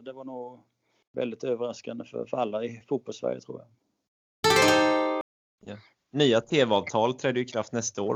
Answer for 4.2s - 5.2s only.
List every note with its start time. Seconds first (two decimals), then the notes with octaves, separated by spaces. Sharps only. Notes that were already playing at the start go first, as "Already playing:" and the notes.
4.44 A4
4.50 G4
4.56 C5
4.62 D#4
4.68 G4